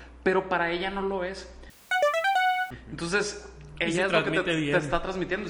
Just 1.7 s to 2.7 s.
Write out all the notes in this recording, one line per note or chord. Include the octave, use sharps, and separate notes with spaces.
F#5
D5
E5
G5
F#5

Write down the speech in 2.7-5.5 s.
Entonces ella se es lo que te, te está transmitiendo.